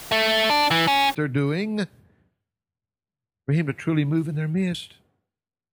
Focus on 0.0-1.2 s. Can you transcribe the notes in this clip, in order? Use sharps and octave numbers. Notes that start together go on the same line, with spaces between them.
A3
D4
E3
C#4